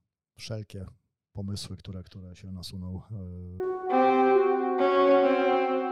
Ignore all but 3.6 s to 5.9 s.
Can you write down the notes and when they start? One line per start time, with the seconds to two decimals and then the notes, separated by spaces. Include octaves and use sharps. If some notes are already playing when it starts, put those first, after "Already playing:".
Already playing: F#4
3.91 C4 G4
4.35 F#4
4.79 C#4
5.23 C4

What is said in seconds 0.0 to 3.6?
wszelkie pomysły, które, które się nasuną e,